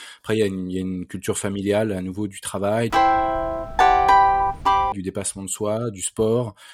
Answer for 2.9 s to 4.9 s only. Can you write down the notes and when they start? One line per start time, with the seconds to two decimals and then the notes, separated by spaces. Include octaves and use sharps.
2.92 E4 G4 C5 E5 G5
3.79 E4 G4 C5 F#5 A5
4.08 G5 B5
4.65 G4 C5 B5 D6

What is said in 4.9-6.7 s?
du dépassement de soi, du sport,